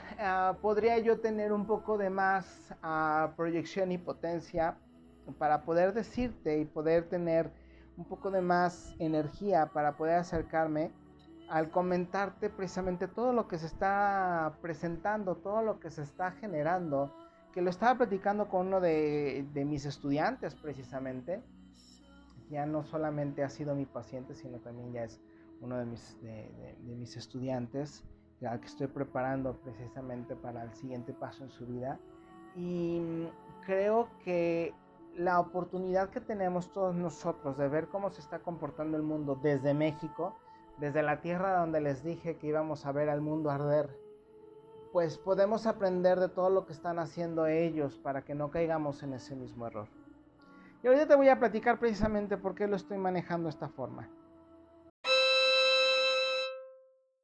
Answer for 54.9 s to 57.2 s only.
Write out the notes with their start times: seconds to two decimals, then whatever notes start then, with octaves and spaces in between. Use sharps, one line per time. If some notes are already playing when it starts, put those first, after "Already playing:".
55.06 C5 E6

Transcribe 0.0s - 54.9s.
ah, podría yo tener un poco de más ah, proyección y potencia para poder decirte y poder tener un poco de más energía para poder acercarme al comentarte precisamente todo lo que se está presentando, todo lo que se está generando, que lo estaba platicando con uno de, mis estudiantes precisamente, ya no solamente ha sido mi paciente, sino también ya es uno de mis, de mis estudiantes que estoy preparando precisamente para el siguiente paso en su vida. Y creo que la oportunidad que tenemos todos nosotros de ver cómo se está comportando el mundo desde México, desde la tierra donde les dije que íbamos a ver al mundo arder, pues podemos aprender de todo lo que están haciendo ellos para que no caigamos en ese mismo error. Y ahorita te voy a platicar precisamente por qué lo estoy manejando de esta forma.